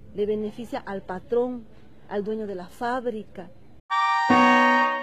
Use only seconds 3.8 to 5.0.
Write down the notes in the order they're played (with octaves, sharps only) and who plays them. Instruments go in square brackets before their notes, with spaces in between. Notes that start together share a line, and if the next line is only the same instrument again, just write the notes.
[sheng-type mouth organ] G5 A#5 [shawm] D6
[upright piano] B3 [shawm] D#4 [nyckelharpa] C#5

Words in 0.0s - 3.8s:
le beneficia al patrón, al dueño de la fábrica,